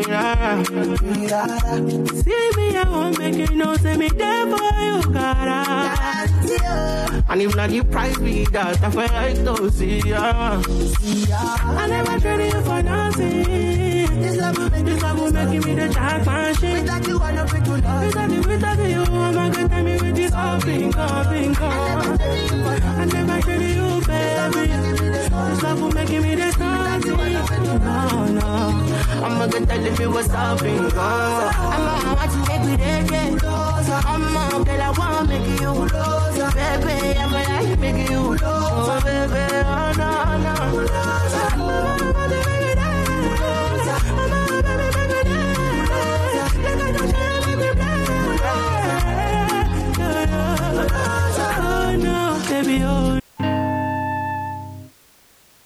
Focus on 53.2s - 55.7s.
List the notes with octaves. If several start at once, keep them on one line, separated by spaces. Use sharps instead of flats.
G2 C3 D#4 A5